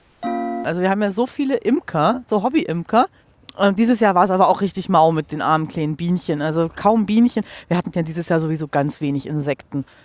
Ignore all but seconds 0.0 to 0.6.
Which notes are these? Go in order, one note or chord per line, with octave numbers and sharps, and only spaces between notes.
A#3 C#4 F4 F5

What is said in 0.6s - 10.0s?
Also wir haben ja so viele Imker, so Hobby-Imker. Und dieses Jahr war es aber auch richtig mau mit den armen kleinen Bienchen. Also kaum Bienchen. Wir hatten ja dieses Jahr sowieso ganz wenig Insekten.